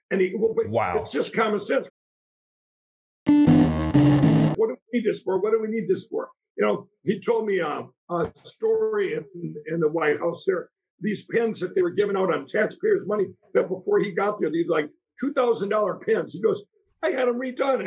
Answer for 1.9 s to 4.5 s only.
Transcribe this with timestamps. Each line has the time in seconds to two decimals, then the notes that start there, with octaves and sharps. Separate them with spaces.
3.28 D4
3.47 G1 E3 B3 D4
3.64 D#2
3.94 D#1 B1 C#3 D4
4.23 A1 D#3 A3 C#4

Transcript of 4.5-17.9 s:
What do we need this for? What do we need this for? You know, he told me um, a story in, in the White House there. These pens that they were giving out on taxpayers' money that before he got there, these like two thousand dollar pens. He goes, I had them redone.